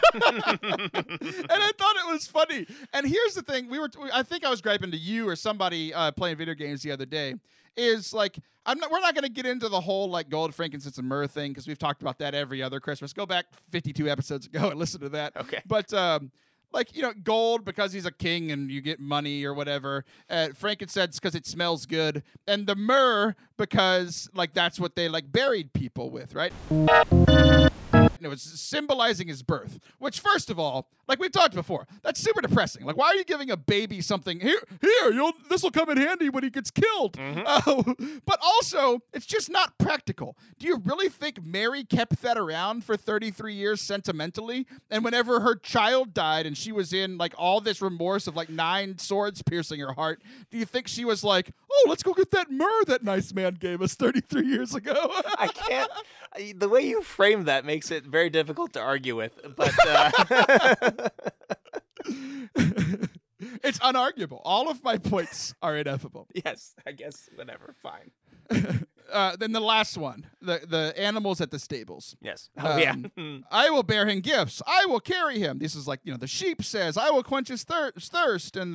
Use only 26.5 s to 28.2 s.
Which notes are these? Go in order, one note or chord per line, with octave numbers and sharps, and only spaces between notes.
D#3
A#4 D#5 E5 F#5 G#5 A#5
F2 C3 F3
D#2 C#3 C4 D#4 F#6 A6
G2 A#2 D#3 A#3 E5 G#5